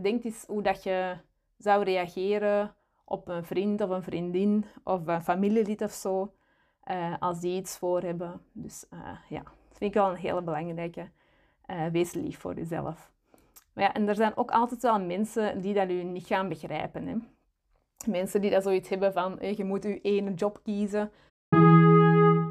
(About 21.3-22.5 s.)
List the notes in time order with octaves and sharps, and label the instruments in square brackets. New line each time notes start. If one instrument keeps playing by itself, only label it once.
[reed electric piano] E3 [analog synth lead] G#4